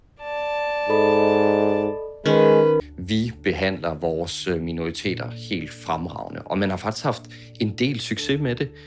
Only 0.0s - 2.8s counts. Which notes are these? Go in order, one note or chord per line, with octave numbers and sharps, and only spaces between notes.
D5 A5
G#2 A4 D#5 B5
D#3 G#3 C#4 B4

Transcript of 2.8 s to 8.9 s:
vi behandler vores minoriteter helt fremragende. Og man har faktisk haft en del succes med det,